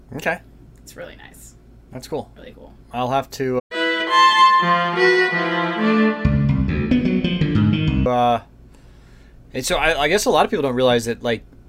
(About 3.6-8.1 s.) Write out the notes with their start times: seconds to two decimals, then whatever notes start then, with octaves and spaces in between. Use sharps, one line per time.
3.73 E4 B4
4.09 A5 C6
4.61 F3
4.96 F#4 B4
5.31 F3 E4
5.78 A3 D4
6.25 C#2
6.49 C2
6.68 D2
6.91 B3
7.05 F#3
7.24 F3
7.41 D3
7.55 G#2
7.73 D#3
7.87 C2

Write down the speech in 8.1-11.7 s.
uh And so I, I guess a lot of people don't realize that, like,